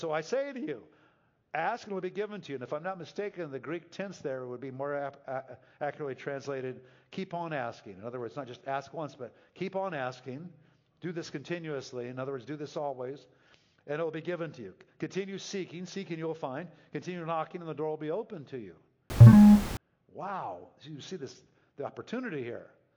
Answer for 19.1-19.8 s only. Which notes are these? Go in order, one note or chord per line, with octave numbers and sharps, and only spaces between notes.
A#2
A3
G#3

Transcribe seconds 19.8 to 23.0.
Wow. You see this the opportunity here.